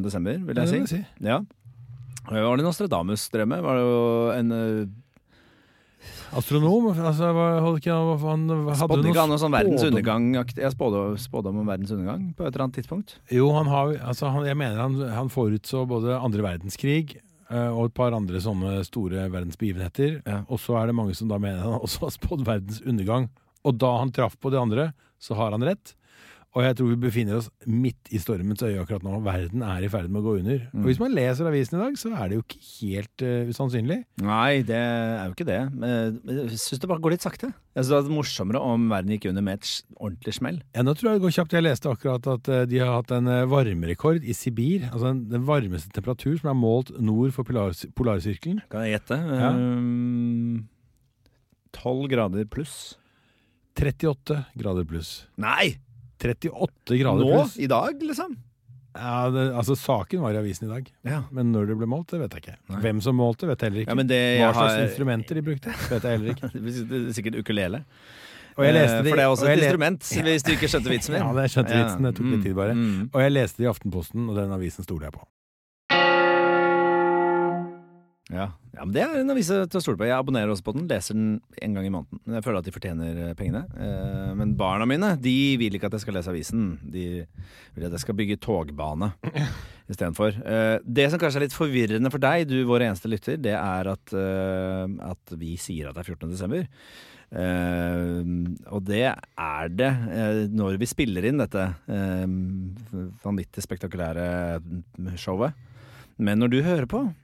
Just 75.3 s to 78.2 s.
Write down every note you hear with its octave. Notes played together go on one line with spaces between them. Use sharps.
F3 C#4